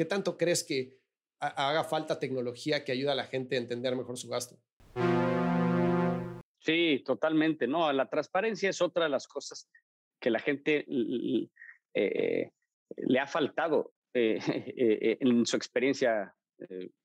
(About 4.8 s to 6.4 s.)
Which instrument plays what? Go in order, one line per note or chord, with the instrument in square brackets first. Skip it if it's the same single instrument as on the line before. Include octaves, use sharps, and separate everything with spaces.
[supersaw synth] B2 F3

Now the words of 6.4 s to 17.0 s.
Sí, totalmente. No, la transparencia es otra de las cosas que la gente eh, le ha faltado eh, eh, en su experiencia